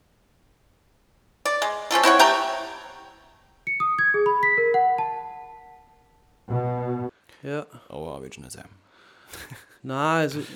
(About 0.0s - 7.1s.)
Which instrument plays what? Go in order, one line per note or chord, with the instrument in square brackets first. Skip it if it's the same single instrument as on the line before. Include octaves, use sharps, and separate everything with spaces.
[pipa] D5
G#3
F3 C#4 F4 A4
C4 E4 C#5 F#5
A3 G4 G5 A#5
[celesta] C#7
D#6
G#6
G#4
B5
B6
A#4
F#5
A5
[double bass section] B2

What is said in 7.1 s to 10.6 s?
Ja. Aber wird schon nicht sein. Nein, also,